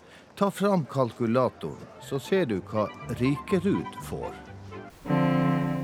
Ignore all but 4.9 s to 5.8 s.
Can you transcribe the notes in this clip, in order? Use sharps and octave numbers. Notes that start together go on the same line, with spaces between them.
D3 F3 C4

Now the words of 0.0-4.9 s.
Ta fram kalkulatoren, så ser du hva Rikerud får.